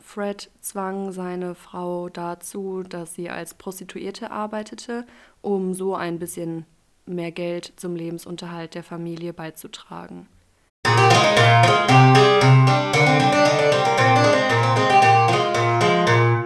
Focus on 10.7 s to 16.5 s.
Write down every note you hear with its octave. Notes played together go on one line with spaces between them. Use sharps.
A#2 G#4
G4
F3 G#3 F4
D#4
A#2 F4
F3
G#3
C3 G4
G3 G#4
C3
G3 D4
D3 A#3
C4
G3 D4
D4
D3 D#4
D4
G3 C4
A#3
A#2 C4
D4
G#3
C4
A#2 A#3
C4
G#3 C4
G4
A#2 G4
F3 G#3 F4
A#2
F3 G#3
A#2